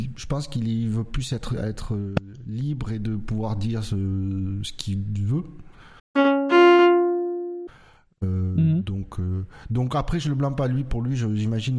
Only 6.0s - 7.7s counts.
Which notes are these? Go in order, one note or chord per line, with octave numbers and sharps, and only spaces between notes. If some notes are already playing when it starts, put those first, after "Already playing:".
C#4
F4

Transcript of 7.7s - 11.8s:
Euh, Mhm. Donc euh, donc après, je le blâme pas lui. Pour lui, j'imagine